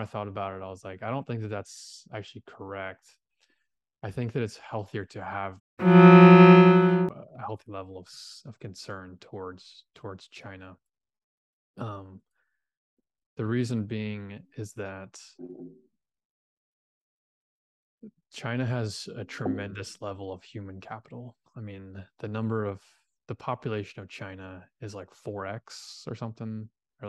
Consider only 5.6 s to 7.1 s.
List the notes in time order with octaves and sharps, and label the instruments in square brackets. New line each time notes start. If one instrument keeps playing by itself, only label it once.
[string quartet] F3 F#3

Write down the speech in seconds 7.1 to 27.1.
a healthy level of of concern towards towards China. Um, the reason being is that China has a tremendous level of human capital. I mean, the number of the population of China is like 4x or something, or